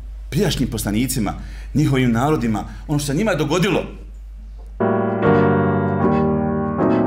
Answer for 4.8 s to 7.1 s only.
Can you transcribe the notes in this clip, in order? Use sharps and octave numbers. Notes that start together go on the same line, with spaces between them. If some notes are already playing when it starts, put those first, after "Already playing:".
Already playing: A2 G3 A#3 F#4
G2 D3 F#3 A#3 F#4
D#2 D#3 G3
A#2 F#3 A3 C4 D#4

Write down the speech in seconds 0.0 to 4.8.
prijašnjim poslanicima, njihovim narodima, ono što se njima dogodilo,